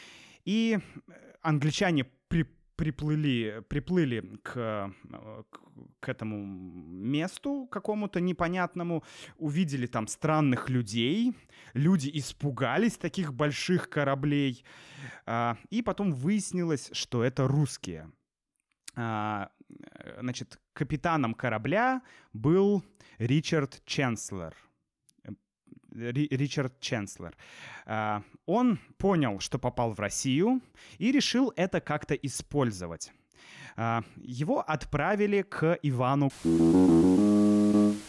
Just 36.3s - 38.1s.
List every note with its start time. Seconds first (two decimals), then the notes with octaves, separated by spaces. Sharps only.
36.45 E2
36.59 E2
36.73 F#2
36.88 E2
37.03 F#2
37.17 G#2
37.73 G#2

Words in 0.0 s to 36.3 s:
И англичане при приплыли, приплыли к, к, к этому месту какому-то непонятному, увидели там странных людей, люди испугались таких больших кораблей, а, и потом выяснилось, что это русские. А, значит, капитаном корабля был Ричард Ченслер— Ричард Ченслер. А, он понял, что попал в Россию и решил это как-то использовать. А, его отправили к Ивану